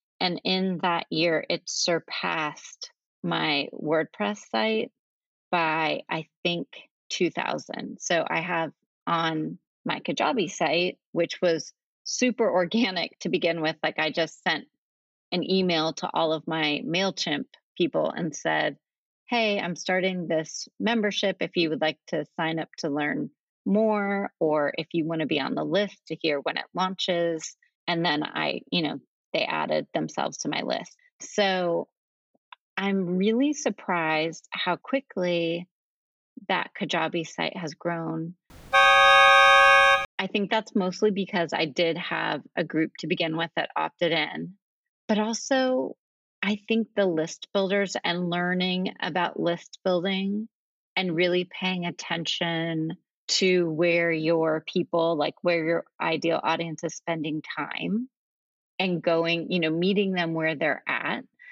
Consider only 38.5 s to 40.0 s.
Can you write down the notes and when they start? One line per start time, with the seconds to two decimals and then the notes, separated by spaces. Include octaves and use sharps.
38.73 C#5 G5 D#6